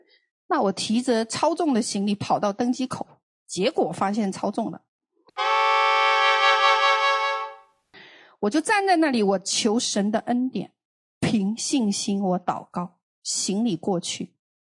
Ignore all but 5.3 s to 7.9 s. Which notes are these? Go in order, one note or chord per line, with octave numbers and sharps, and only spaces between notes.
G4 A4 C#5